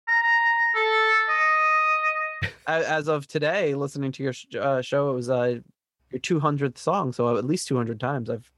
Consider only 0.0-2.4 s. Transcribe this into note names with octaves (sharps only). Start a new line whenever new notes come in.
A#5
A4
D#5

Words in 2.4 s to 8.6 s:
As, as of today, listening to your uh, show, it was uh, your 200th song. So at least 200 times I've.